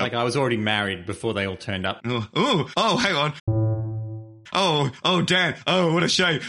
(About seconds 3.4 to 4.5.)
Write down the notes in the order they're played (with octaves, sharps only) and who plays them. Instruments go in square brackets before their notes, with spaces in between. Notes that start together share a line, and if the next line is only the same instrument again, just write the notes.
[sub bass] A2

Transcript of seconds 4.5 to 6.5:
Oh, oh, Dan. Oh, what a shame.